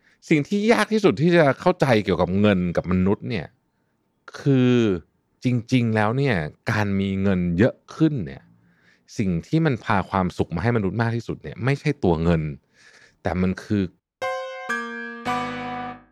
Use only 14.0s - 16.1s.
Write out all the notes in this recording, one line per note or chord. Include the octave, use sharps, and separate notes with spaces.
C5 F#5 C6
A#3 D6 G6 G#6
G#1 B3 F#5 B5 D6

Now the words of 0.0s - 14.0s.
สิ่งที่ยากที่สุดที่จะเข้าใจเกี่ยวกับเงินกับมนุษย์เนี่ยคือจริง ๆ แล้วเนี่ยการมีเงินเยอะขึ้นเนี่ยสิ่งที่มันพาความสุขมาให้มนุษย์มากที่สุดเนี่ยไม่ใช่ตัวเงินแต่มันคือ